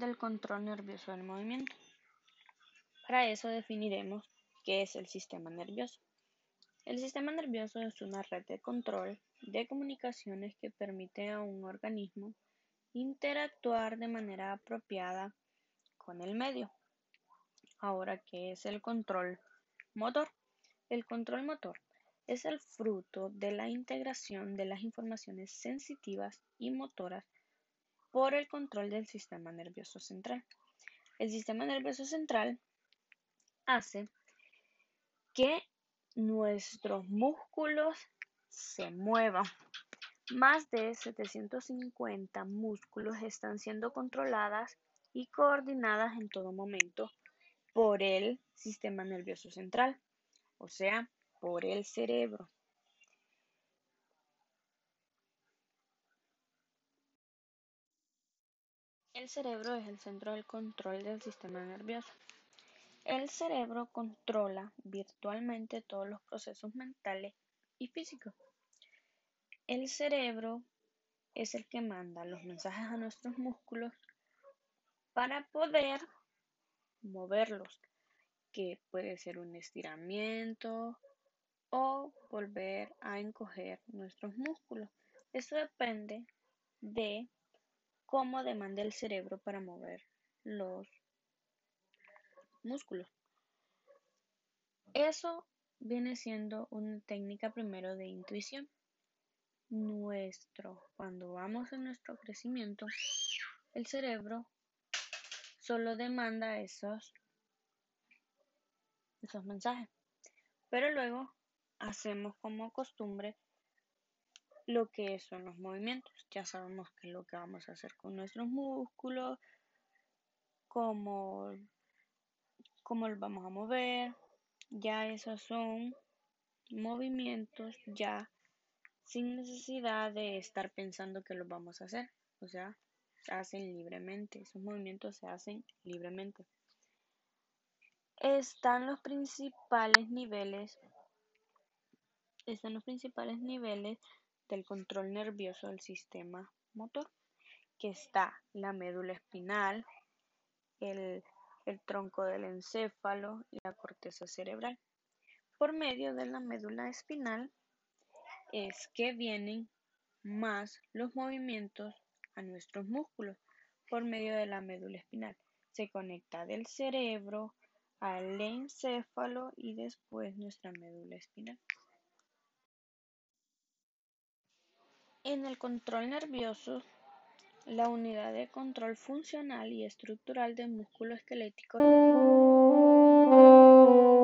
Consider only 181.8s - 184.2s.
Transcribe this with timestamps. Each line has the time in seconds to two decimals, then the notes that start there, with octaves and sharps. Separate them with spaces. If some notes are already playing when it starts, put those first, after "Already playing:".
Already playing: D4
182.13 C4
182.70 D4
183.27 C4
183.85 B3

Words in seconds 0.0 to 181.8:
del control nervioso del movimiento. Para eso definiremos qué es el sistema nervioso. El sistema nervioso es una red de control de comunicaciones que permite a un organismo interactuar de manera apropiada con el medio. Ahora, ¿qué es el control motor? El control motor es el fruto de la integración de las informaciones sensitivas y motoras por el control del sistema nervioso central. El sistema nervioso central hace que nuestros músculos se muevan. Más de 750 músculos están siendo controladas y coordinadas en todo momento por el sistema nervioso central, o sea, por el cerebro. El cerebro es el centro del control del sistema nervioso. El cerebro controla virtualmente todos los procesos mentales y físicos. El cerebro es el que manda los mensajes a nuestros músculos para poder moverlos, que puede ser un estiramiento o volver a encoger nuestros músculos. Eso depende de cómo demanda el cerebro para mover los músculos. Eso viene siendo una técnica primero de intuición. Nuestro, cuando vamos en nuestro crecimiento, el cerebro solo demanda esos, esos mensajes. Pero luego hacemos como costumbre lo que son los movimientos. Ya sabemos qué es lo que vamos a hacer con nuestros músculos, cómo, cómo los vamos a mover. Ya esos son movimientos ya sin necesidad de estar pensando que los vamos a hacer. O sea, se hacen libremente. Esos movimientos se hacen libremente. Están los principales niveles. Están los principales niveles del control nervioso del sistema motor, que está la médula espinal, el, el tronco del encéfalo y la corteza cerebral. Por medio de la médula espinal es que vienen más los movimientos a nuestros músculos por medio de la médula espinal. Se conecta del cerebro al encéfalo y después nuestra médula espinal. En el control nervioso, la unidad de control funcional y estructural del músculo esquelético